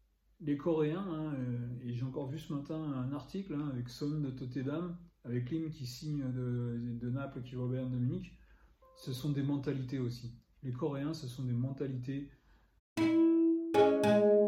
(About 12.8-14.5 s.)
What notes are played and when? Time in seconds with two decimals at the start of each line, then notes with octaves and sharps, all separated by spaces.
12.97 E4
13.74 G#3 C#4
14.03 G#3